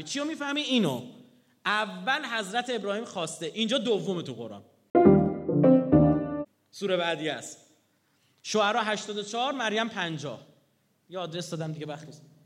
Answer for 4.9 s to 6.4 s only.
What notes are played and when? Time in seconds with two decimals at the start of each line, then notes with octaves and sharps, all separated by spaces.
4.95 F4
5.05 D#2 G3 G4
5.48 D3 F3
5.63 C4
5.92 D#2 D4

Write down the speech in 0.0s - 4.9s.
چی رو می‌فهمی؟ اینو. اول حضرت ابراهیم خواسته. اینجا دوم تو قرآن.